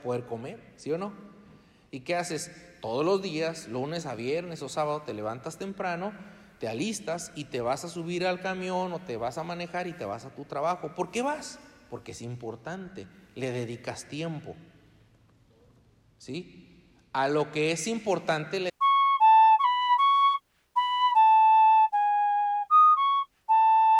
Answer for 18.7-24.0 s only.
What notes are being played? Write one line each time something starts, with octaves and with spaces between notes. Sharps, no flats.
C#6
A5
C#6
B5
C#6
B5
A5
G#5
D#6
C#6
A5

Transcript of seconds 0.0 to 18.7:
poder comer, ¿sí o no? ¿Y qué haces? Todos los días, lunes a viernes o sábado, te levantas temprano, te alistas y te vas a subir al camión o te vas a manejar y te vas a tu trabajo. ¿Por qué vas? Porque es importante, le dedicas tiempo. ¿Sí? A lo que es importante le